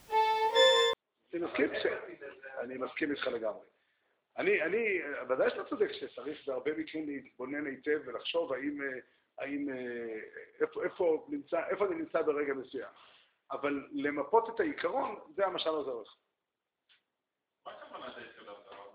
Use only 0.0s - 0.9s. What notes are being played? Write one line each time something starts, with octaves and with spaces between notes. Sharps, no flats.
A4
A#4 C5 A6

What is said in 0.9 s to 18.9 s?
אני מסכים. אני מסכים איתך לגמרי. אני, אני, ודאי שאתה צודק שצריך בהרבה מקרים להתבונן היטב ולחשוב האם, האם, איפה, איפה, נמצא, איפה אני נמצא ברגע מסוים. אבל למפות את העיקרון, זה המשל עוזר לך. מה הכוונה שהתקדמת?